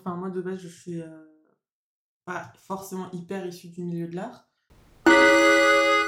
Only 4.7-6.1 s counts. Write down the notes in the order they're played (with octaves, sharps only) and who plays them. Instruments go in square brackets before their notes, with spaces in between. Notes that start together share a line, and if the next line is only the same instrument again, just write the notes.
[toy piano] E4 [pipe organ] G#4 [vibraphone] C#5 D6 [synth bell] F#6 B6